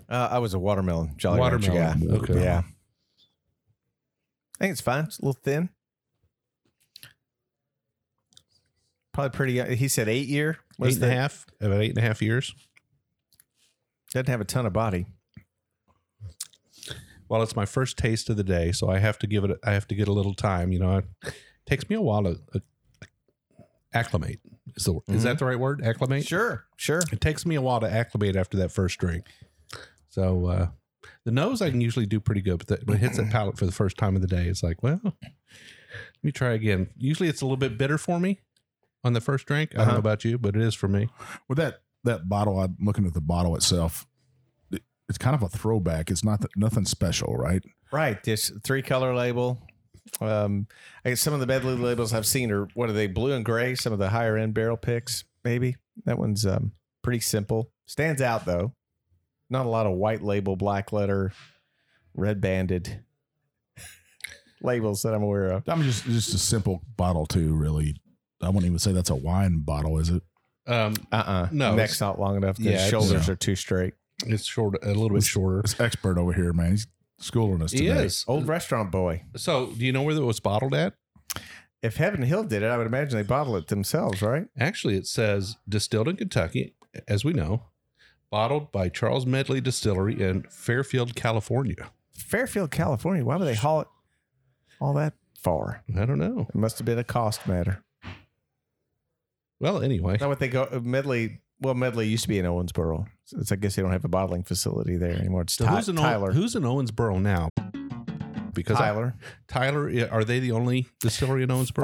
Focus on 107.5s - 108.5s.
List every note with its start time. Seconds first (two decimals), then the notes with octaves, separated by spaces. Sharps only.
107.57 G#2 F#3
107.74 D2 C#4
107.90 C2 A#2
108.08 C#2 D#3 F3 A3
108.20 F1 F2 D3 A3
108.36 A1 F#2 G#3 A#3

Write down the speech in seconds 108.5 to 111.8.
Because I- Tyler. Tyler, are they the only distillery in As Owensboro?